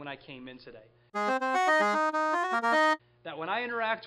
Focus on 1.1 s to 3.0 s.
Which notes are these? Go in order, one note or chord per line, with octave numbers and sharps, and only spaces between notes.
G#3 G#4
C4 C5
C4 C5
F#4 F#5
D#4 D#5
G#3 G#4
D#4
D#4
F4
F#4
A#3 A#4
A#3 A#4
D#4 D#5